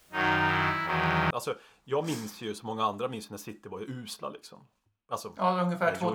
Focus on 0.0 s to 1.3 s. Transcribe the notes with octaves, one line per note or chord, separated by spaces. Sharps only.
F#2 D#3 F#3 D#4
E4
E2 D#3 F#3